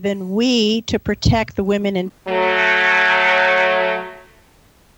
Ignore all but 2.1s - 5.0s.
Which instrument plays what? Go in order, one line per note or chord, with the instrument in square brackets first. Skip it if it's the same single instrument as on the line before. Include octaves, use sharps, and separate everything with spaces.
[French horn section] F#3 A3